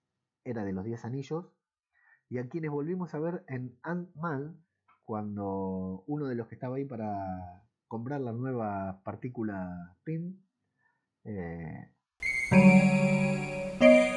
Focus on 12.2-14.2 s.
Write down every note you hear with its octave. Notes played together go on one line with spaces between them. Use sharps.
C7 C#7
D3 F#3 G3 C#5 D7 D#7
B3 C#5 D#5 C7 D7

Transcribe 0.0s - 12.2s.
era de los Diez Anillos, y a quienes volvimos a ver en Ant-Man, cuando uno de los que estaba ahí para comprar la nueva partícula PIN eh,